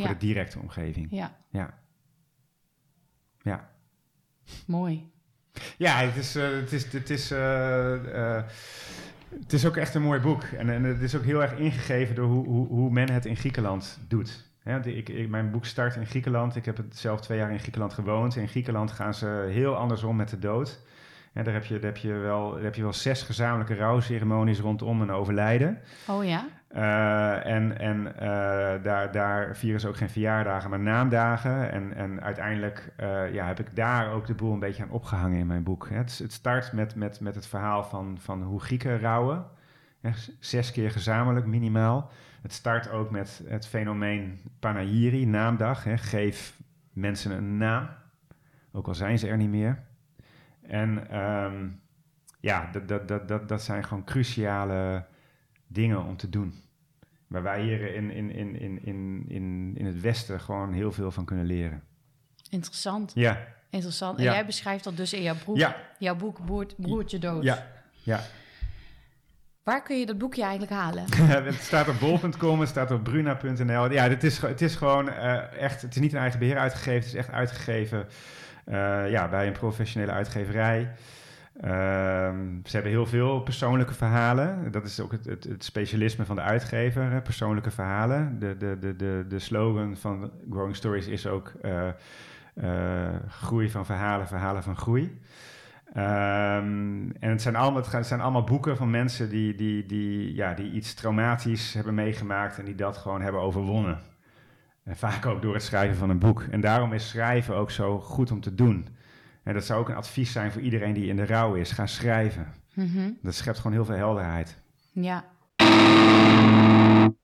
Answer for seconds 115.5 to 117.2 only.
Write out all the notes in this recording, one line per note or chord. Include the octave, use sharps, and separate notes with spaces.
A2 C4 D#4 E4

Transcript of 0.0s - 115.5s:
Voor de directe omgeving. ja. Ja. Ja. mooi. Ja, het is, eh, het is, het is, eh, eh, het is ook echt een mooi boek. En, en het is ook heel erg ingegeven door hoe, hoe, hoe men het in Griekenland doet. Ik, mijn boek start in Griekenland. Ik heb het zelf twee jaar in Griekenland gewoond. In Griekenland gaan ze heel anders om met de dood. En daar heb je, daar heb je, wel, daar heb je wel zes gezamenlijke rouwceremonies rondom een overlijden. Oh ja? Eh, en en eh, daar, daar vieren ze ook geen verjaardagen, maar naamdagen. En, en uiteindelijk eh, ja, heb ik daar ook de boel een beetje aan opgehangen in mijn boek. Het, het start met, met, met het verhaal van, van hoe Grieken rouwen. Zes keer gezamenlijk minimaal. Het start ook met het fenomeen Panagiri, naamdag. Hè. Geef mensen een naam, ook al zijn ze er niet meer. En ehm, ja, dat, dat, dat, dat, dat zijn gewoon cruciale dingen om te doen. Waar wij hier in, in, in, in, in, in, in het Westen gewoon heel veel van kunnen leren. Interessant. Ja, Interessant. En Ja. jij beschrijft dat dus in jouw, broer, Ja. jouw boek Broer- Broertje Dood. ja, ja. Waar kun je dat boekje eigenlijk halen? het staat op bol.com, het staat op bruna.nl. Ja, het is, het is gewoon uh, echt, het is niet een eigen beheer uitgegeven, het is echt uitgegeven uh, ja, bij een professionele uitgeverij. Ehm, ze hebben heel veel persoonlijke verhalen. Dat is ook het, het, specialisme van de uitgever, hè? persoonlijke verhalen. De, de, de, de, de slogan van Growing Stories is ook uh, uh, groei van verhalen, verhalen van groei. Um, en het zijn, allemaal, het zijn allemaal boeken van mensen die, die, die, ja, die iets traumatisch hebben meegemaakt en die dat gewoon hebben overwonnen. En vaak ook door het schrijven van een boek. En daarom is schrijven ook zo goed om te doen. En dat zou ook een advies zijn voor iedereen die in de rouw is. Ga schrijven. Mm Dat schept gewoon heel veel helderheid. Ja.